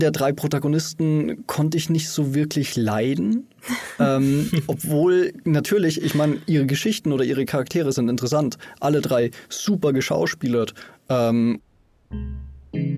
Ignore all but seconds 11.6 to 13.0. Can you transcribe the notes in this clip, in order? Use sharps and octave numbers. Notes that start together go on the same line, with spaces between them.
C#2 B2 G#3
C#3 E3 G#3 D#4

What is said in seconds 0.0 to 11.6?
der drei Protagonisten konnte ich nicht so wirklich leiden. ähm, obwohl natürlich, ich meine, ihre Geschichten oder ihre Charaktere sind interessant. Alle drei super geschauspielert ähm,